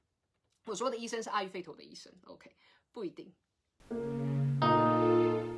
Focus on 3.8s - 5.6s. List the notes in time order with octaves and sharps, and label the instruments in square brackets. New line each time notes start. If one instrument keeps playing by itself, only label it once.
[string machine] C#3 [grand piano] A#3
[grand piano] A#2 [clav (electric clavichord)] D#4 [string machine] F4 A4